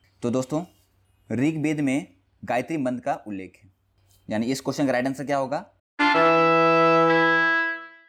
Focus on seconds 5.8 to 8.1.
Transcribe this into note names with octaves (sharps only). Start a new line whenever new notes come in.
D4 F4
E3 E5
E4